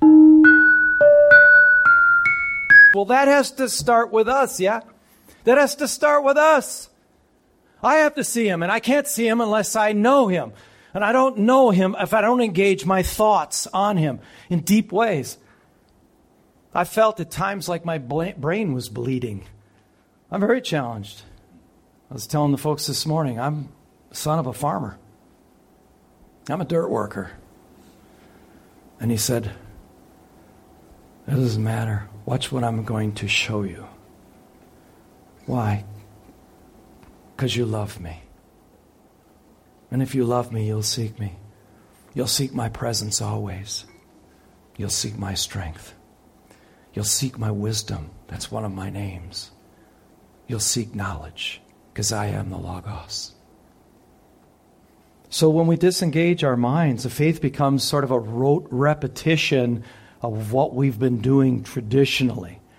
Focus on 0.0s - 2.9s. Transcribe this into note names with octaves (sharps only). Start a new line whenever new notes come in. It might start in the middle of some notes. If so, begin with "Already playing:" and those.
D#4
F#6
D5
F#6
F6
C#7
G#6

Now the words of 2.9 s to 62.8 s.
Well, that has to start with us, yeah? That has to start with us. I have to see him, and I can't see him unless I know him. And I don't know him if I don't engage my thoughts on him in deep ways. I felt at times like my brain was bleeding. I'm very challenged. I was telling the folks this morning, I'm son of a farmer. I'm a dirt worker. And he said, It doesn't matter. Watch what I'm going to show you. Why? Because you love me. And if you love me, you'll seek me. You'll seek my presence always. You'll seek my strength. You'll seek my wisdom. That's one of my names. You'll seek knowledge because I am the Logos. So when we disengage our minds, the faith becomes sort of a rote repetition of what we've been doing traditionally.